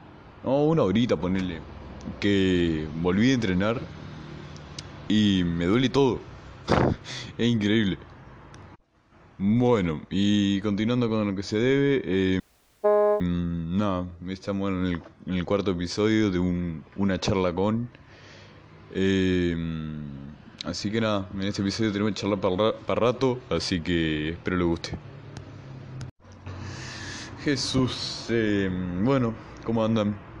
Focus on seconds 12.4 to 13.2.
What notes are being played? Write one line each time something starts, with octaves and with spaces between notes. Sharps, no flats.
G#3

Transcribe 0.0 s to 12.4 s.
no, una horita, ponele. Que volví a entrenar y me duele todo. es increíble. Bueno, y continuando con lo que se debe, eh,